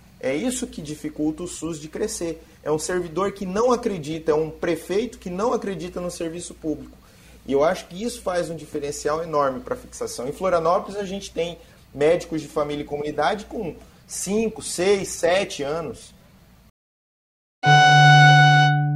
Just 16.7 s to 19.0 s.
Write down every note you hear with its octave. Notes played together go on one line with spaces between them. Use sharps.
D3 F#5